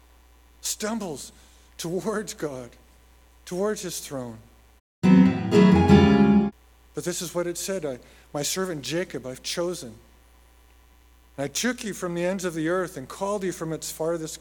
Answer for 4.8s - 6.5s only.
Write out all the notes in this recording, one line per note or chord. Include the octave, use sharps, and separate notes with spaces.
F#3 B3 C4
A2
F#3 A3 D#4 E4 G#4 A#4
F2 G#5
D2 G3 G#3 C#4 F4 G#5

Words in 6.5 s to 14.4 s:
But this is what it said I, My servant Jacob I've chosen. I took you from the ends of the earth and called you from its farthest